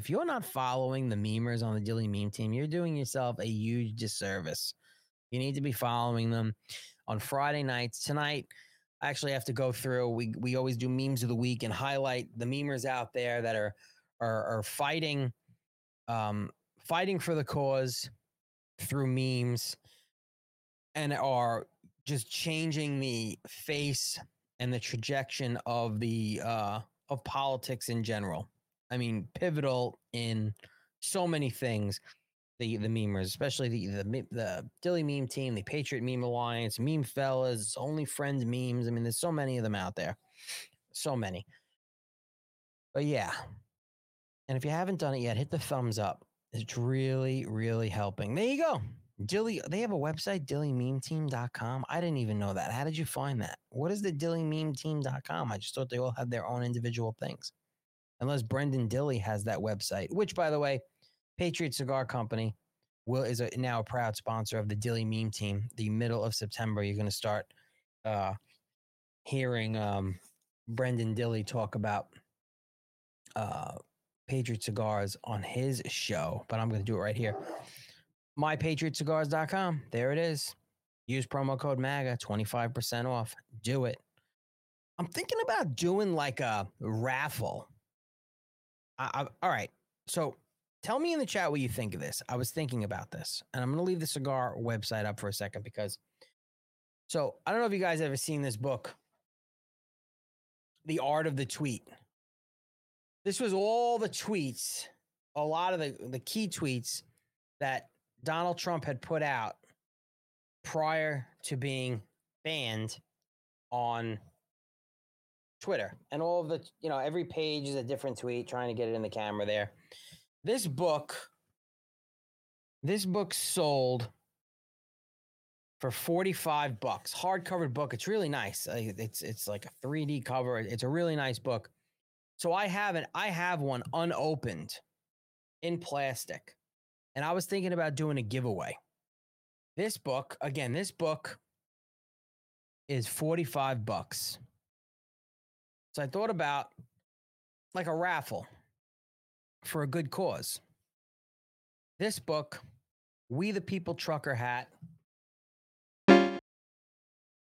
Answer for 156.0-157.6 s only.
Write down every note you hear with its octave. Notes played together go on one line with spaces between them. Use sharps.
G3 C#4 F4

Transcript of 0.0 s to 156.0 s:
If you're not following the memers on the Dilly meme team, you're doing yourself a huge disservice. You need to be following them on Friday nights. Tonight, I actually have to go through. We we always do memes of the week and highlight the memers out there that are are, are fighting um fighting for the cause through memes and are just changing the face and the trajectory of the uh of politics in general. I mean, pivotal in so many things. The the memers, especially the the the Dilly meme team, the Patriot Meme Alliance, Meme Fellas, Only Friends memes. I mean, there's so many of them out there, so many. But yeah, and if you haven't done it yet, hit the thumbs up. It's really, really helping. There you go. Dilly, they have a website, dillymemeteam.com. I didn't even know that. How did you find that? What is the dillymemeteam.com? I just thought they all had their own individual things. Unless Brendan Dilly has that website, which, by the way, Patriot Cigar Company will is a, now a proud sponsor of the Dilly Meme Team. The middle of September, you're going to start uh, hearing um, Brendan Dilly talk about uh, Patriot Cigars on his show, but I'm going to do it right here. MyPatriotCigars.com. There it is. Use promo code MAGA, 25% off. Do it. I'm thinking about doing like a raffle. I, I, all right. So tell me in the chat what you think of this. I was thinking about this, and I'm going to leave the cigar website up for a second because. So I don't know if you guys ever seen this book, The Art of the Tweet. This was all the tweets, a lot of the, the key tweets that Donald Trump had put out prior to being banned on Twitter. And all of the, you know, every page is a different tweet, trying to get it in the camera there. This book, this book sold for 45 bucks. Hardcover book. It's really nice. It's it's like a 3D cover. It's a really nice book. So I have it, I have one unopened in plastic. And I was thinking about doing a giveaway. This book, again, this book is 45 bucks. So I thought about like a raffle for a good cause. This book, We the People Trucker Hat,